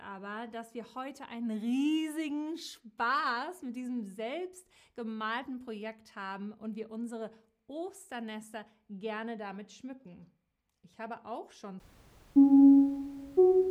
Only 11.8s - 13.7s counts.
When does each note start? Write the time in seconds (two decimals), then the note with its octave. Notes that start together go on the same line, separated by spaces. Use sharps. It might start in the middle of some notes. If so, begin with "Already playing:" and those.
12.36 C#4
13.37 F#4